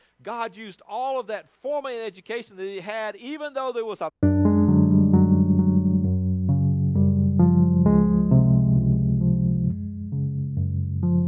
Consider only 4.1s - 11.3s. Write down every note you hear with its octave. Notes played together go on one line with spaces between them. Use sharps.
F#2 D4
G#3
D3 F#3
G3
F#2 F#3
F#3
F#2
C#3
F#2 G3
F3
C#2 G#3
C3
C#2
F3
F#2
C#3
F#2
F3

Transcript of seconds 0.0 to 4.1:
God used all of that formal education that he had, even though there was a